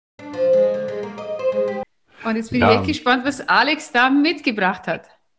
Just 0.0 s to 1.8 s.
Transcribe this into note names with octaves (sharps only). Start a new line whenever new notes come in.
D4
F3
G#3
D3
G#3
A#3
D#5
C5
G#3
G4